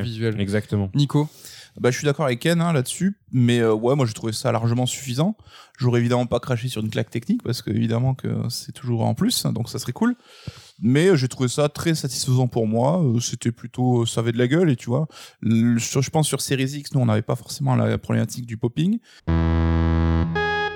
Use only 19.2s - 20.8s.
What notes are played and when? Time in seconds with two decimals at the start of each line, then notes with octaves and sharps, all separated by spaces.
19.28 E2
20.35 G#4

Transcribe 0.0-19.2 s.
le visuel. Exactement. Nico, Bah, je suis d'accord avec Ken hein, là-dessus, mais euh, ouais, moi j'ai trouvé ça largement suffisant. J'aurais évidemment pas craché sur une claque technique parce que évidemment que c'est toujours en plus, donc ça serait cool. Mais euh, j'ai trouvé ça très satisfaisant pour moi. Euh, C'était plutôt, euh, ça avait de la gueule et tu vois, le- je pense sur Series X, nous on n'avait pas forcément la problématique du popping.